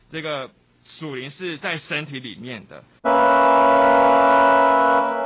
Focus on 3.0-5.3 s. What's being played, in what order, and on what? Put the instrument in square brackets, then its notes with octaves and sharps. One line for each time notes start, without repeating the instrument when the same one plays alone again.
[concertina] A#3 C#4 B4 E5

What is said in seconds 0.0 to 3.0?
这个属灵是在身体里面的，